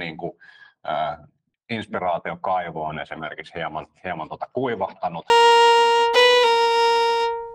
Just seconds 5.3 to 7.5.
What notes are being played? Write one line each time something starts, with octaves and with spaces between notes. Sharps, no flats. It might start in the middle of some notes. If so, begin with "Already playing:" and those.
Already playing: A#4
B4
A#4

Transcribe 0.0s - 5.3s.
niin kuin, äh, inspiraatiokaivo on esimerkiksi hieman, hieman tota kuivahtanut,